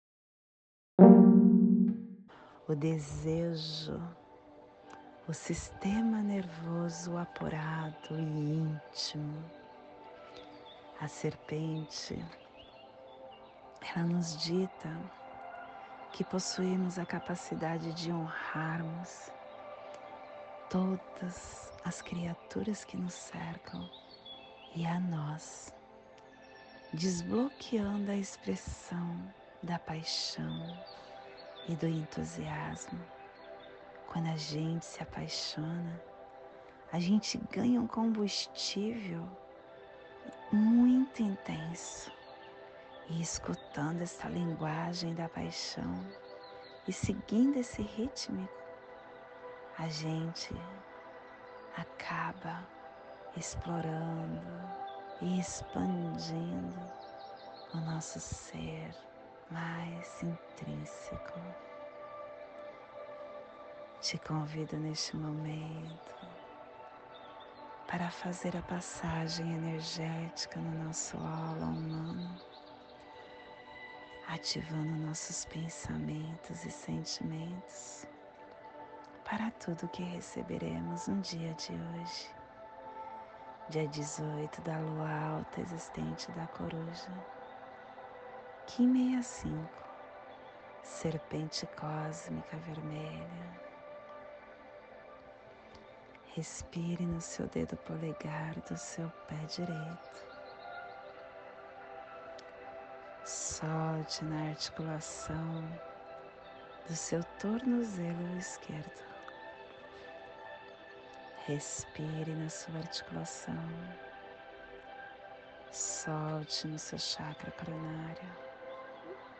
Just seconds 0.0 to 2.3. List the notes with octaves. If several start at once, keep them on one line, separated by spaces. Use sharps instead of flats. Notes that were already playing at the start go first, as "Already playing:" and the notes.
F#3 G3 A#3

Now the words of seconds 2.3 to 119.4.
o desejo, o sistema nervoso apurado e íntimo. A serpente, ela nos dita que possuímos a capacidade de honrarmos todas as criaturas que nos cercam e a nós, desbloqueando a expressão da paixão e do entusiasmo. Quando a gente se apaixona, a gente ganha um combustível muito intenso. E escutando essa linguagem da paixão e seguindo esse ritmo, a gente acaba explorando e expandindo o nosso ser mais intrínseco. Te convido neste momento para fazer a passagem energética no nosso aula humano, ativando nossos pensamentos e sentimentos para tudo que receberemos no dia de hoje, dia 18 da lua alta existente da coruja, Kim 65, serpente cósmica vermelha. Respire no seu dedo polegar do seu pé direito. Solte na articulação do seu tornozelo esquerdo. Respire na sua articulação. Solte no seu chakra coronário.